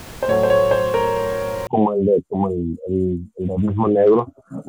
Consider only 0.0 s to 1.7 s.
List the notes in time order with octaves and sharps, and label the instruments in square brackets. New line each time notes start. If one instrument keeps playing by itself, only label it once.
[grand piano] C5
A2 F#3 A3 C#5
C5
C#5
C5
A#4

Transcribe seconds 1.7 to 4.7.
Como el de, como el, el, mismo negro.